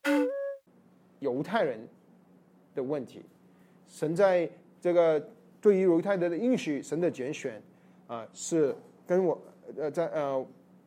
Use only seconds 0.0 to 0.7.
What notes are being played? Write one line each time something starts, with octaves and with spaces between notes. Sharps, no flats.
D4 C#5
B4
C#5